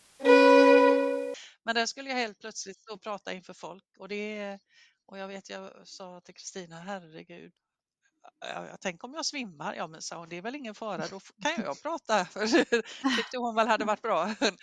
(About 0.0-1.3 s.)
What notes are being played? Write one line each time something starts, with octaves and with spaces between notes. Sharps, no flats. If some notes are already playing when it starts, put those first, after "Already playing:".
C#4 B4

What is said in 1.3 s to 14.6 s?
Men där skulle jag helt plötsligt stå och prata inför folk och det och jag vet jag sa till Kristina, herregud, jag, tänker om jag svimmar? Ja men sa hon, det är väl ingen fara, då kan jag prata. För det tyckte hon väl hade varit bra.